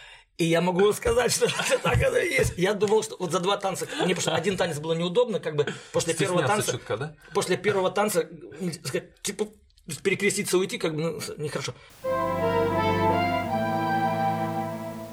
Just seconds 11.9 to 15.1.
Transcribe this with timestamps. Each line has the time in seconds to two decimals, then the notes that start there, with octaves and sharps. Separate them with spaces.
12.04 G1 G2 F3 C4 E4 C5
12.40 A#4
12.77 A4
13.14 F5
13.50 A2 E3 A#3 E4 G5